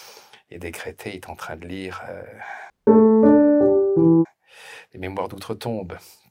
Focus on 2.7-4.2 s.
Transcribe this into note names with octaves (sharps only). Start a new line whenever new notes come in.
A3
D4
G4
E3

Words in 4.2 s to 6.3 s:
les mémoires d'outre-tombe,